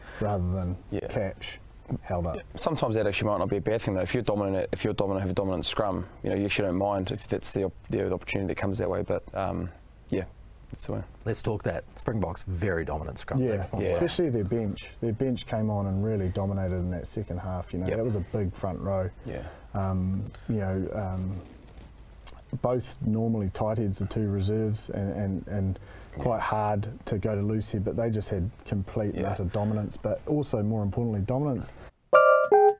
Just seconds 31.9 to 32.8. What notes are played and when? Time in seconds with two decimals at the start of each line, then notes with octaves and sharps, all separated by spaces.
32.13 C5 D5 D#5 D6 F6
32.52 G#4 G5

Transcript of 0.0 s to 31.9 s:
rather than Yeah. catch held up. sometimes that actually might not be a bad thing though. If you're dominant, if you're dominant, have a dominant scrum, you know, you actually don't mind if that's the, the opportunity that comes that way. But um, yeah, that's the way. Let's talk that. Springboks, very dominant scrum. Yeah, Yeah. especially their bench. Their bench came on and really dominated in that second half. You know, Yep. that was a big front row. Yeah. um, you know, um, both normally tight heads, the two reserves, and, and, and quite hard to go to loose here, but they just had complete Yeah. utter dominance, but also more importantly, dominance